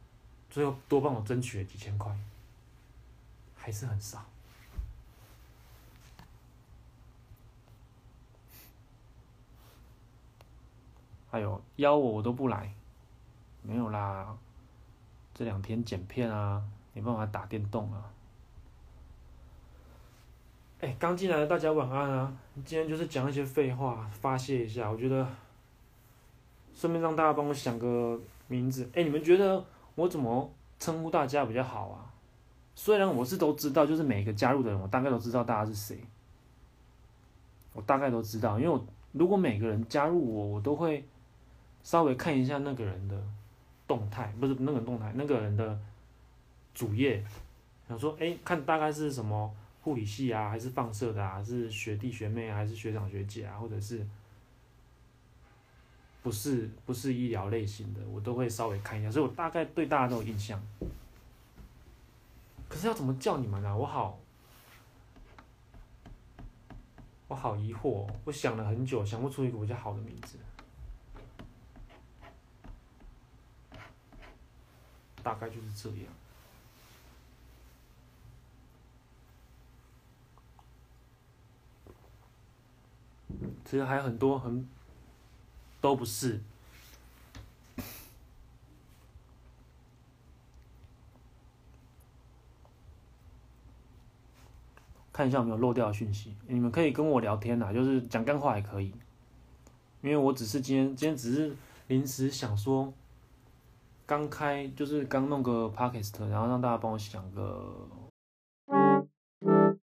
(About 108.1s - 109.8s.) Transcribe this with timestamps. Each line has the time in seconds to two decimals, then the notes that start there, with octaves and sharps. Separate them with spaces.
108.71 D3 G3 C#4
109.42 E3 G3 D4 A4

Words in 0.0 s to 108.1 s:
最后多帮我争取了几千块，还是很少。还有邀我我都不来，没有啦，这两天剪片啊，没办法打电动啊。哎，刚进来的大家晚安啊！今天就是讲一些废话，发泄一下。我觉得，顺便让大家帮我想个名字。哎，你们觉得我怎么称呼大家比较好啊？虽然我是都知道，就是每个加入的人，我大概都知道大家是谁。我大概都知道，因为我如果每个人加入我，我都会稍微看一下那个人的动态，不是那个动态，那个人的主页，想说，哎，看大概是什么。护理系啊，还是放射的啊？是学弟学妹啊，还是学长学姐啊？或者是不是不是医疗类型的，我都会稍微看一下，所以我大概对大家都有印象。可是要怎么叫你们啊？我好，我好疑惑哦，我想了很久，想不出一个比较好的名字。大概就是这样。其实还有很多很都不是。看一下有没有漏掉的讯息你们可以跟我聊天呐就是讲干话也可以。因为我只是今天今天只是临时想说 刚开就是刚弄个 podcast，然后让大家帮我想个